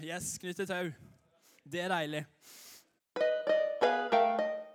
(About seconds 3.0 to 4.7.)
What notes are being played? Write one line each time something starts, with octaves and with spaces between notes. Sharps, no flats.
B4 D#5
D5 D#5
B3 G#4 B4 E5 F5
A3 A#4 E5 F5 G5
D#5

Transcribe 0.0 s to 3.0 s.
Yes, knytte tau. Det er deilig.